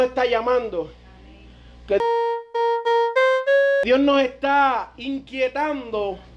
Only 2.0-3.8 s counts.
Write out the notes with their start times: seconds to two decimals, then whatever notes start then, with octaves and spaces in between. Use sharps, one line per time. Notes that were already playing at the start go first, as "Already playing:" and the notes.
Already playing: A#4
2.54 A#4
2.86 A#4
3.16 C5
3.47 C#5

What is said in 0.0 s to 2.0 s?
está llamando, que